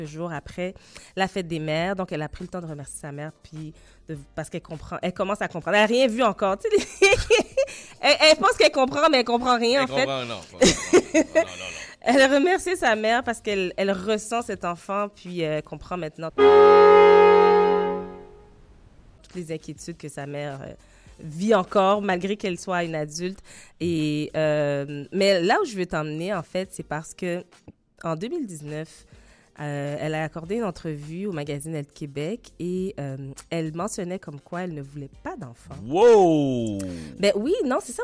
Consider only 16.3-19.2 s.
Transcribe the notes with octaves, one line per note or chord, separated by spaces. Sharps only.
F#2 G#4